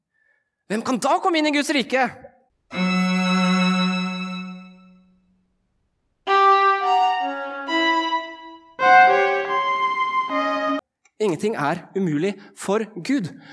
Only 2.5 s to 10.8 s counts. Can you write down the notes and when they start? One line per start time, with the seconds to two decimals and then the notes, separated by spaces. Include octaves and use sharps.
2.71 F#3 E6
6.27 G4
6.80 F#5 A#5
7.22 C#4
7.68 E4 B5
8.80 C5 F#5
9.10 G4 C#5
9.48 C6
10.31 C#4 D#5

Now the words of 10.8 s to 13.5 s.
Ingenting er umulig for Gud.